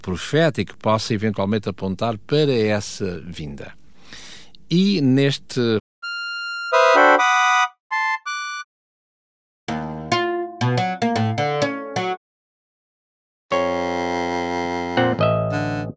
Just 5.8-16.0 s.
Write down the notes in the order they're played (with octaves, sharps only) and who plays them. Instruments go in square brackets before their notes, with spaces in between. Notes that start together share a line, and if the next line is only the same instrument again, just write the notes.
[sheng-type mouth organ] F6
B4 C5 E5 D#6 F6
D4 F#4 A4 C5 G5 B5
F#5 B5 D6 D#6
A5 C6
D6 F#6
[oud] D#2
F4
B2
F#3
A#3
A2
D3
C#4
F#3
[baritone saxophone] F2 [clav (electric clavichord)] C#5
[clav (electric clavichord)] A#2 C4 F#5
A1 D#5 E5
[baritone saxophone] D3